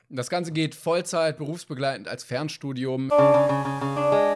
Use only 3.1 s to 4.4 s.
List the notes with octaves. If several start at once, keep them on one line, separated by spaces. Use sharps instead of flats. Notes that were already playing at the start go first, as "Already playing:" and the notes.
Already playing: D4
C#3
C#3
C#3
C#3
C#3
D4
G#3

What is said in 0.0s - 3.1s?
Das Ganze geht Vollzeit, berufsbegleitend als Fernstudium.